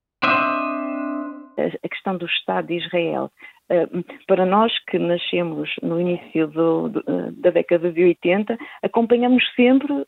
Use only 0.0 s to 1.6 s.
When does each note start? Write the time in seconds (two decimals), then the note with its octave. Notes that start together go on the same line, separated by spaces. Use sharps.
0.23 C4 D4 C5 D#5 E5